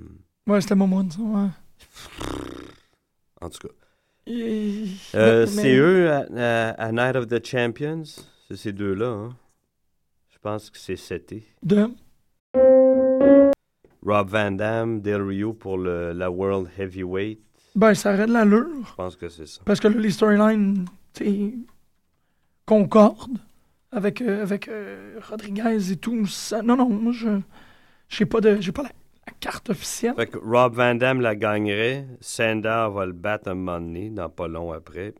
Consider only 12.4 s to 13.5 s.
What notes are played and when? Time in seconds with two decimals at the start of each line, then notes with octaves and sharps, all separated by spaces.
12.54 C4
12.93 C4
13.21 C#4
13.37 C#5